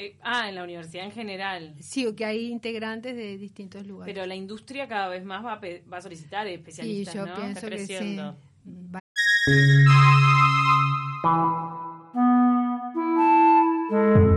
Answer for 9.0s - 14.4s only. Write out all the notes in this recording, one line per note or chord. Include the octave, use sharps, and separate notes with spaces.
G#6 A#6
C#3
C6 D#6 E6
E3
B3
E4
A5
G#3 A4
F2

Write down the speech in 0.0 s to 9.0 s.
eh, ah, en la universidad en general. Sí, o que hay integrantes de distintos lugares. Pero la industria cada vez más va a, va a solicitar Sí, especialistas, yo ¿no? pienso que sí, va